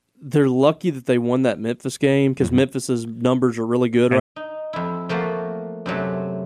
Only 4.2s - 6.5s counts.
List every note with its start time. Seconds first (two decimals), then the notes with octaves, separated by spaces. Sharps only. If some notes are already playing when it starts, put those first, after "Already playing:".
4.36 D#4
4.73 F2 E4
5.09 F3 A3 A#3 F#4
5.86 F#2 C3 F#3 A3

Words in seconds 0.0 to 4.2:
they're lucky that they won that Memphis game because Memphis's numbers are really good Mm-hmm.